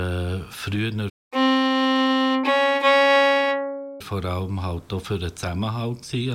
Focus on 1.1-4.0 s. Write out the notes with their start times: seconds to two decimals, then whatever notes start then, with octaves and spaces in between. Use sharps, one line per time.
1.35 C4
2.46 C#4
2.83 C#4